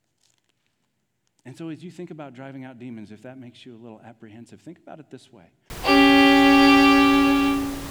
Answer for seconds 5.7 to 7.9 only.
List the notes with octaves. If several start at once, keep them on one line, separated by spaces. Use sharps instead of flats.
C#4 G4